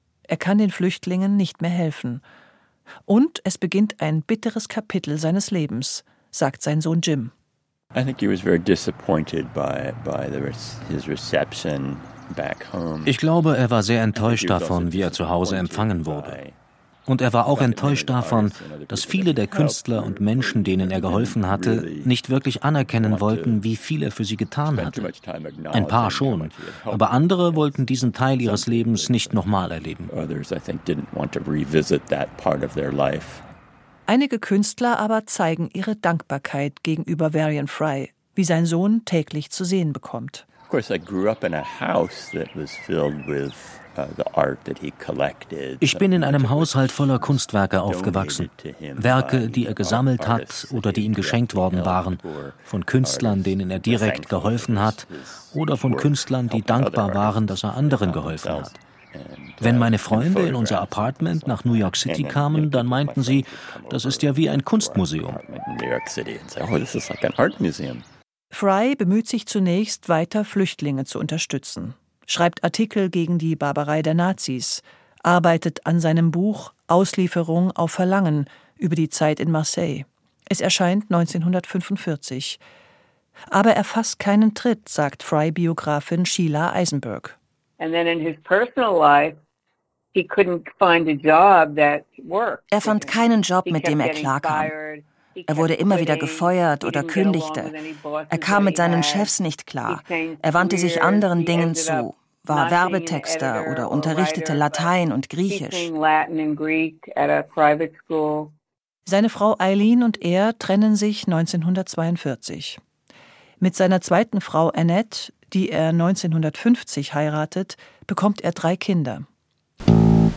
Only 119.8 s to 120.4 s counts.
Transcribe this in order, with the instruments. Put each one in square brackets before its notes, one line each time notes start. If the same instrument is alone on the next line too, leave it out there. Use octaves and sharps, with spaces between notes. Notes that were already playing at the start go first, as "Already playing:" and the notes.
[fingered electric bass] A1